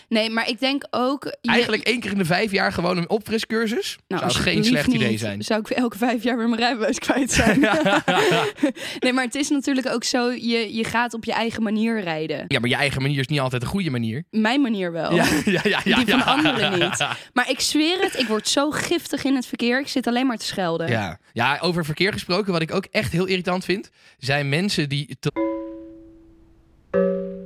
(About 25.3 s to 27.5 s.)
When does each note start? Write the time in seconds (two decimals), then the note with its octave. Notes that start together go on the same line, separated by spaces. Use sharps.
25.36 E4 C#5
26.94 F#3 G4 B4 C#5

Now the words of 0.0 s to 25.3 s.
Nee, maar ik denk ook... je- Eigenlijk één keer in de vijf jaar jaar gewoon een opfriscursus? Nou, Zou geen slecht idee zijn. Zou ik elke vijf jaar weer mijn rijbewijs kwijt zijn. nee, maar het is natuurlijk ook zo, je, je gaat op je eigen manier rijden. Ja, maar je eigen manier is niet altijd de goede manier. Mijn manier wel. Ja, ja, ja, ja, Die van anderen niet. Maar ik zweer het, ik word zo giftig in het verkeer. Ik zit alleen maar te schelden. Ja. ja, over verkeer gesproken, wat ik ook echt heel irritant vind, zijn mensen die te